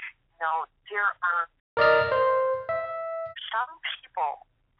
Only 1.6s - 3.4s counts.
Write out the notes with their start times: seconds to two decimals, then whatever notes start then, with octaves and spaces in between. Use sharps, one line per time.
1.77 A#4 D5 D#5 F6
2.12 C5
2.69 E5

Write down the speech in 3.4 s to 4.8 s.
some people,